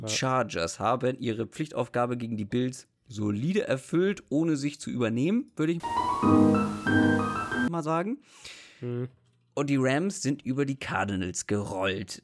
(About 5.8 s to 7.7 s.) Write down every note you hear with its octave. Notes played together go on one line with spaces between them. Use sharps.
A#5
B5
C#6
G#2 D#3 G#3 B3 D#6
E6
G#2 D#3 G#3 B3 G6
G6
D#6
E6
B2 G6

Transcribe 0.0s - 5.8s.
Chargers haben ihre Pflichtaufgabe gegen die Bills solide erfüllt, ohne sich zu übernehmen, würde ich